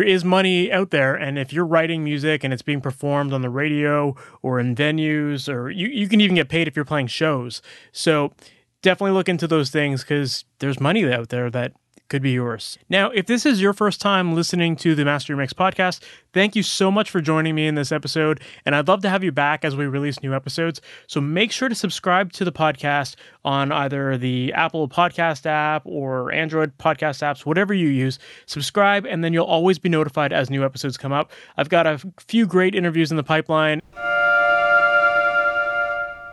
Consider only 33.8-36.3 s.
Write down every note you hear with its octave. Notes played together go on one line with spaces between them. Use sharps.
D5 F5